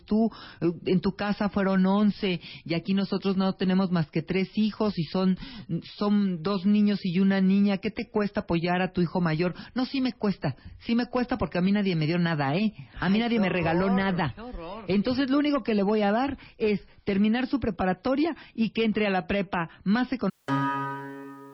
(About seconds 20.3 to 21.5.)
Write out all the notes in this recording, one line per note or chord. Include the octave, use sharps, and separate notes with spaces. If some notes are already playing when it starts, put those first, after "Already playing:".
C#3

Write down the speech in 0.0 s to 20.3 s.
tú eh, en tu casa fueron once y aquí nosotros no tenemos más que tres hijos y son, son dos niños y una niña. ¿Qué te cuesta apoyar a tu hijo mayor? No, sí me cuesta. Sí me cuesta porque a mí nadie me dio nada, ¿eh? A mí nadie me regaló nada. Entonces lo único que le voy a dar es terminar su preparatoria y que entre a la prepa más